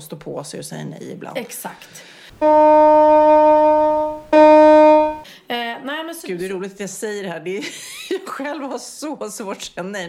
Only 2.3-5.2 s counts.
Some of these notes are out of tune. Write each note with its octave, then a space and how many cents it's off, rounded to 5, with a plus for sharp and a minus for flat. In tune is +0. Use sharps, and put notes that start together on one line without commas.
D#4 -35
D#4 -30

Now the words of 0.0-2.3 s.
stå på sig och säga nej ibland. Exakt.